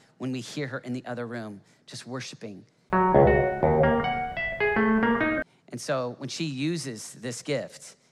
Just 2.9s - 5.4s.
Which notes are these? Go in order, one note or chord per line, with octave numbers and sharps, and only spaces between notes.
F#3
C#2
F#4
D#2
A#3
F#5
E5
G#4
A3
A#3
D#4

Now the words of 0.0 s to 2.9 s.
when we hear her in the other room just worshiping.